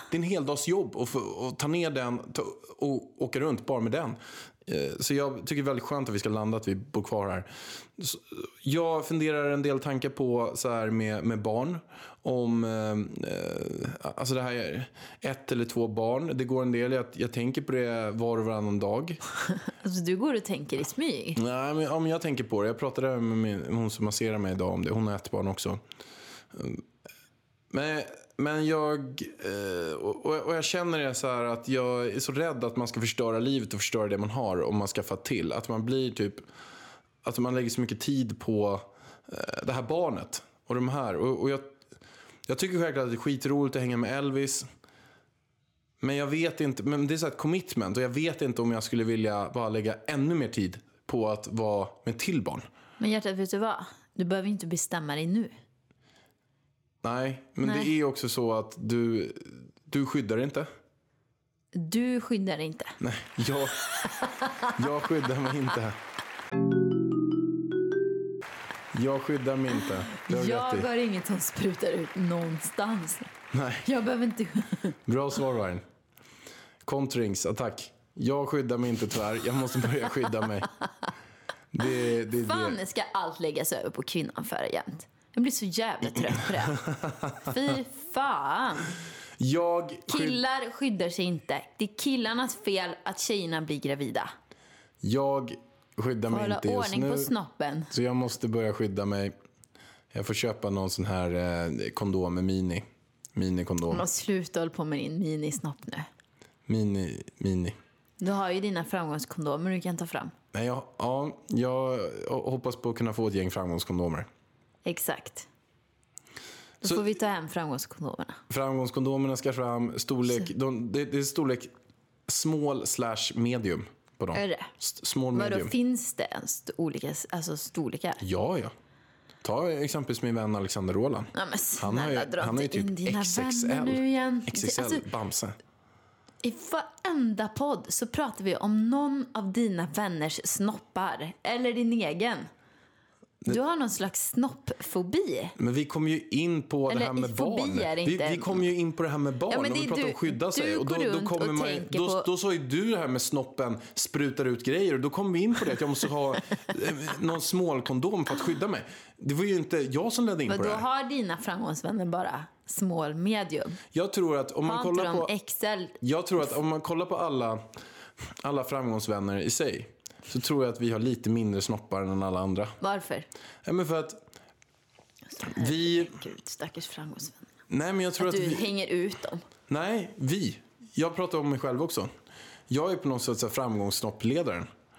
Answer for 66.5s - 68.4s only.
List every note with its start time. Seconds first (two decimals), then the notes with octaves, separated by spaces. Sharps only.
66.52 C3 F3 A3 C#4 G4
66.72 F#4
66.91 E4
67.12 D#4
67.32 E4
67.72 F#4
67.92 G4